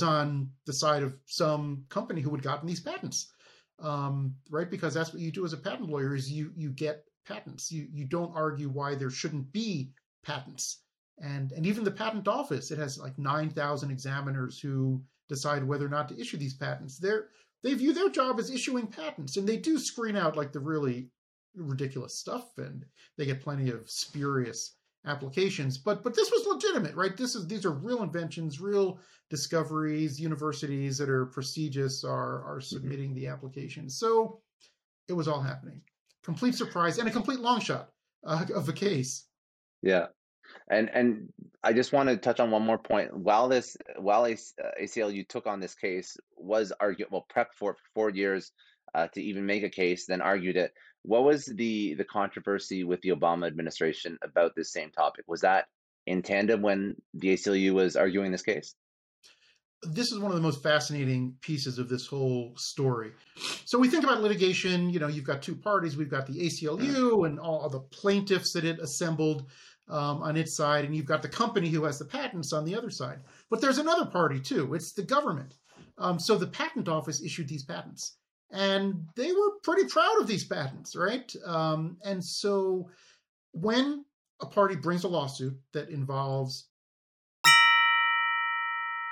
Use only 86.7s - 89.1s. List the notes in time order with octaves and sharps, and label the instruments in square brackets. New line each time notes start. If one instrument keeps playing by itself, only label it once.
[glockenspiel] A#5 E6 A#6 B6 D7 F#7